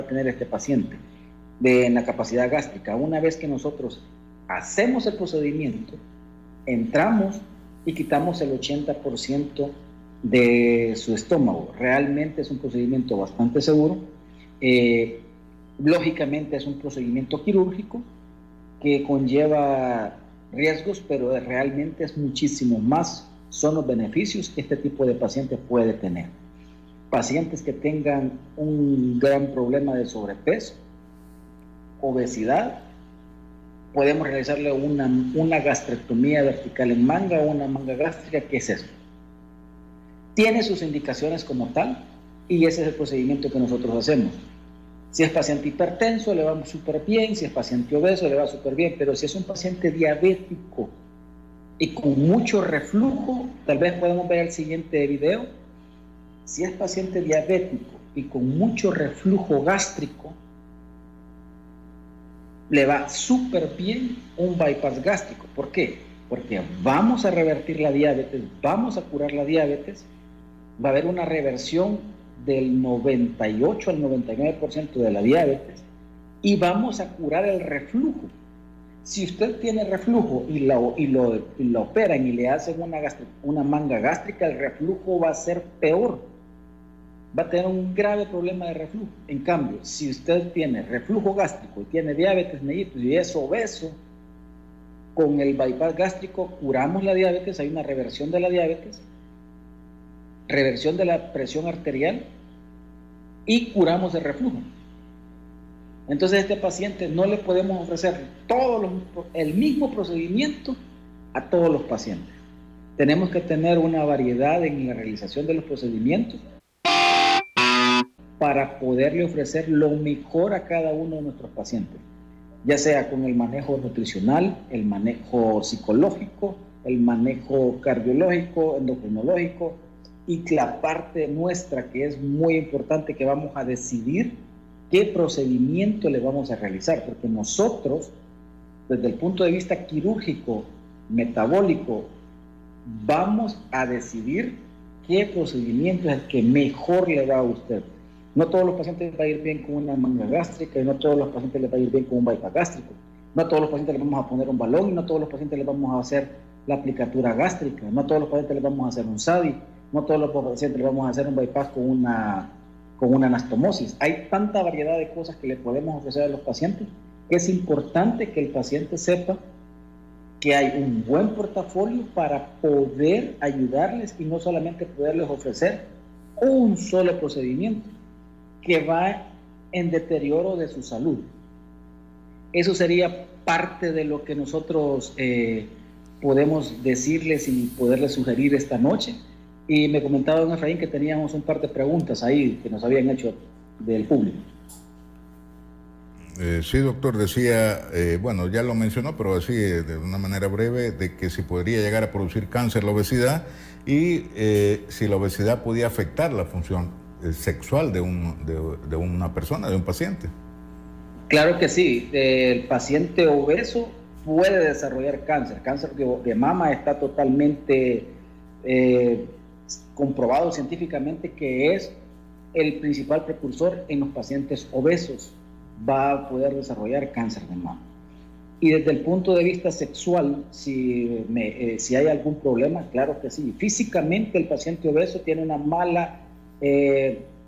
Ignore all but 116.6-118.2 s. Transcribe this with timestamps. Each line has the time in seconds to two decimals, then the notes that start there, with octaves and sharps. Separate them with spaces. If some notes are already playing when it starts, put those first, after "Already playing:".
116.85 F4 G4
117.58 B2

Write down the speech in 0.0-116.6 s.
a tener este paciente de la capacidad gástrica. Una vez que nosotros hacemos el procedimiento, entramos y quitamos el 80% de su estómago. Realmente es un procedimiento bastante seguro. Eh, lógicamente es un procedimiento quirúrgico que conlleva riesgos, pero realmente es muchísimo más son los beneficios que este tipo de pacientes puede tener. Pacientes que tengan un gran problema de sobrepeso, obesidad, podemos realizarle una, una gastrectomía vertical en manga o una manga gástrica, que es eso? tiene sus indicaciones como tal y ese es el procedimiento que nosotros hacemos. Si es paciente hipertenso, le va súper bien, si es paciente obeso, le va súper bien, pero si es un paciente diabético y con mucho reflujo, tal vez podemos ver el siguiente video, si es paciente diabético y con mucho reflujo gástrico, le va súper bien un bypass gástrico. ¿Por qué? Porque vamos a revertir la diabetes, vamos a curar la diabetes va a haber una reversión del 98 al 99% de la diabetes y vamos a curar el reflujo. Si usted tiene reflujo y lo, y lo, operan y le hacen una, una manga gástrica, el reflujo va a ser peor. Va a tener un grave problema de reflujo. En cambio, si usted tiene reflujo gástrico y tiene diabetes mellitus y es obeso, con el bypass gástrico curamos la diabetes, hay una reversión de la diabetes, reversión de la presión arterial y curamos el reflujo. Entonces a este paciente no le podemos ofrecer el mismo procedimiento a todos los pacientes. Tenemos que tener una variedad en la realización de los procedimientos